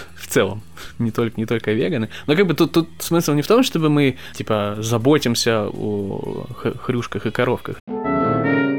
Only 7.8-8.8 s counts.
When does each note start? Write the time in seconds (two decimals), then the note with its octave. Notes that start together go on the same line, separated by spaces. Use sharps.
7.88 G#3 B3 A4
8.04 D#2 C#3 F#3 E5
8.20 C2 A#2 D#3 A3 C4
8.44 C#3 G3 A#4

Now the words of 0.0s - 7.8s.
в целом. Не только, не только веганы. Но как бы тут, тут смысл не в том, чтобы мы, типа, заботимся о хрюшках и коровках.